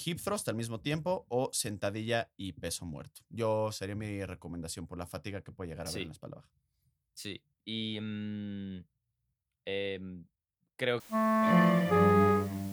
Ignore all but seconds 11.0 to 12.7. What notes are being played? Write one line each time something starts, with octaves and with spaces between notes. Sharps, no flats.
A3
E3 F3 D5
G2 G#4